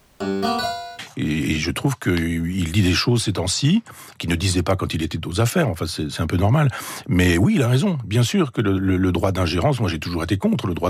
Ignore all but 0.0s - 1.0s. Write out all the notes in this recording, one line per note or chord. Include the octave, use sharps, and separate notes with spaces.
G2
A#3 B3
B4 F5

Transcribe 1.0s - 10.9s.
et, je trouve qu'il dit des choses ces temps-ci qu'il ne disait pas quand il était aux affaires. Enfin, c'est un peu normal. Mais oui, il a raison. Bien sûr que le, le, le droit d'ingérence, moi, j'ai toujours été contre le droit